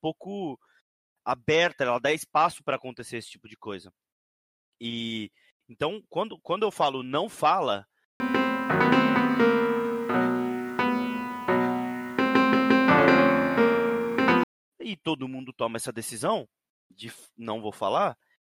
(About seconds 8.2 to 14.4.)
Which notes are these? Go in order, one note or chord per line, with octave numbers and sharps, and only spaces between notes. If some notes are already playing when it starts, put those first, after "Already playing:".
Already playing: B3 C4
C4
F#2 D#3 F#3
B3
C4
B3
A#3
B2 F#3
B3
B2 F#3
C4
C4
C4
C4
F2 D3 F3 D4
C#4
C4
C#4
A#3
C4
F3 B3